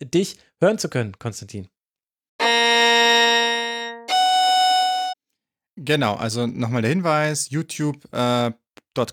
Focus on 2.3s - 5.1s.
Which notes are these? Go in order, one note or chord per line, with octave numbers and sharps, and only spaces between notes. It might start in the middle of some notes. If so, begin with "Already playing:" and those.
A#3 A#6
F#5